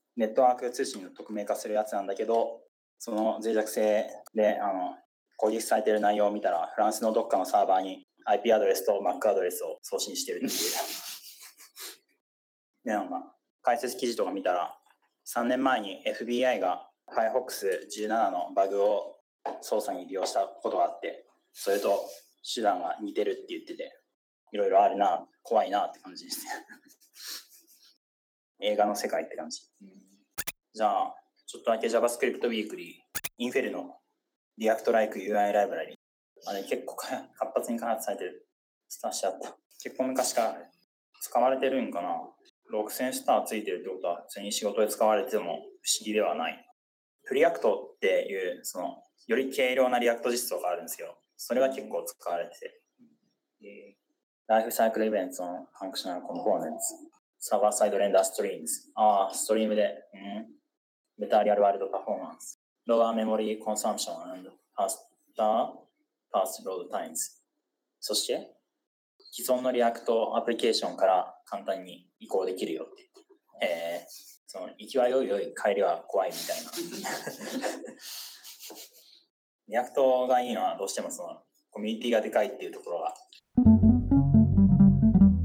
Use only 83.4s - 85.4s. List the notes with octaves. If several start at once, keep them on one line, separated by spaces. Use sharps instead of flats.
B3
F#2 A3
F#1 A3
B3
F#1
C#4
C#3
F#2 A3
F#1
G3
C#3 F#3
G3
F#1
F#1 A3
F#3
E2 G3